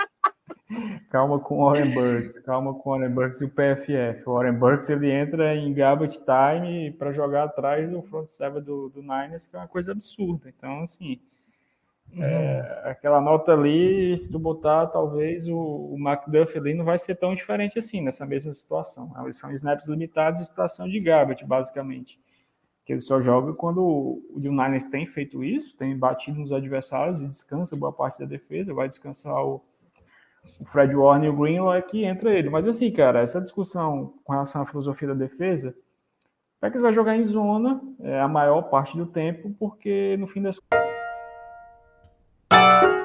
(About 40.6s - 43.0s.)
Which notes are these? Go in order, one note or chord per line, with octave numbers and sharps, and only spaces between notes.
A#4 D#5 F5
B1 G4 D5 F#5 G#5 E6
F#4 G#4 F6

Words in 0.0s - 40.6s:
Calma com o Warren Burks, calma com o Warren Burks e o PFF. O Warren Burks ele entra em garbage time para jogar atrás do front seven do, do Niners, que é uma coisa absurda. Então, assim. É, aquela nota ali, se tu botar, talvez o, o McDuff ali não vai ser tão diferente assim nessa mesma situação. São snaps limitados em situação de garbage, basicamente. Que ele só joga quando o, Niners tem feito isso, tem batido nos adversários e descansa boa parte da defesa, vai descansar o o Fred Warner e o Greenlaw é que entra ele. Mas assim, cara, essa discussão com relação à filosofia da defesa, Packers vai jogar em zona é, a maior parte do tempo, porque no fim das